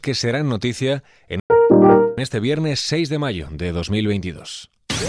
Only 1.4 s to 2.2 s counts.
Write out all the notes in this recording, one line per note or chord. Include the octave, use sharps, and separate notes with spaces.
A#4
A#2 G3 D#4
G4
A#4